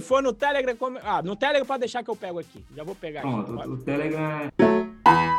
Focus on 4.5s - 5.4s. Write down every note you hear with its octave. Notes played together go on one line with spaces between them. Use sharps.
F#3 A3
E2 B5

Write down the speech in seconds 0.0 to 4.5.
for no Telegram. Como... Ah, no Telegram pode deixar que eu pego aqui. Já vou pegar Pronto, aqui. O, o Telegram